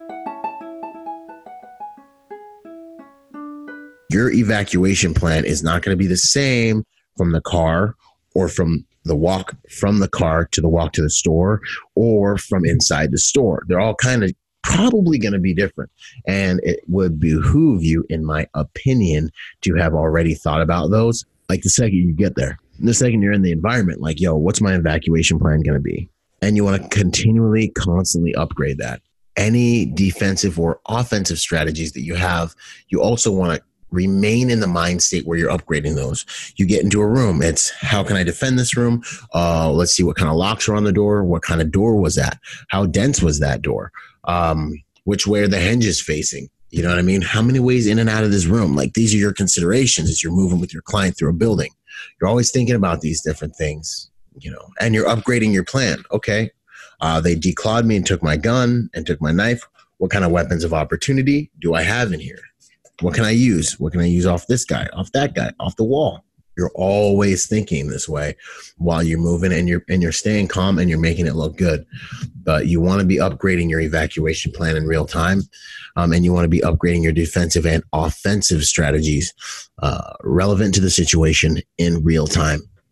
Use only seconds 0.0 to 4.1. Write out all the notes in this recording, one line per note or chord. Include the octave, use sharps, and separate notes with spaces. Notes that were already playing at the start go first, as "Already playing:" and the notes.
Already playing: E4
F#5
C#4 A5
A5
E4
A5
E4
G#5
B4 A5
F#5
B4 F#5
G#5
C#4
G#4
E4
C#4
D4
B4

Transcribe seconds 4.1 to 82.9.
Your evacuation plan is not going to be the same from the car or from the walk from the car to the walk to the store or from inside the store. They're all kind of probably going to be different. And it would behoove you, in my opinion, to have already thought about those. Like the second you get there, the second you're in the environment, like, yo, what's my evacuation plan going to be? And you want to continually, constantly upgrade that any defensive or offensive strategies that you have, you also want to remain in the mind state where you're upgrading those. You get into a room. It's how can I defend this room? Uh, let's see what kind of locks are on the door. What kind of door was that? How dense was that door? Um, which way are the hinges facing? You know what I mean? How many ways in and out of this room? Like these are your considerations as you're moving with your client through a building. You're always thinking about these different things, you know, and you're upgrading your plan. Okay, uh, they declawed me and took my gun and took my knife. What kind of weapons of opportunity do I have in here? What can I use? What can I use off this guy, off that guy, off the wall? You're always thinking this way while you're moving and you're and you're staying calm and you're making it look good. But you want to be upgrading your evacuation plan in real time, um, and you want to be upgrading your defensive and offensive strategies uh, relevant to the situation in real time,